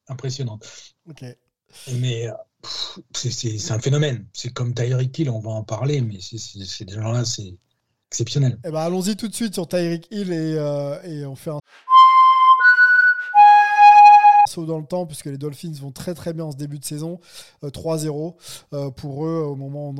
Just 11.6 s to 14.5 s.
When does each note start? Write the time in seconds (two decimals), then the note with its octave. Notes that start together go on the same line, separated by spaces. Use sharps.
11.89 C6
12.60 F#6
13.35 G#5